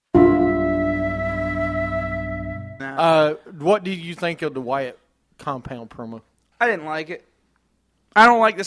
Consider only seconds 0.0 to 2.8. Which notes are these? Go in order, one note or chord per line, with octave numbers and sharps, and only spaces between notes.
B1 G2 D4 F4 E5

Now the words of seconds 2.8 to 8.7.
that. Uh, what did you think of the Wyatt compound promo? I didn't like it. I don't like this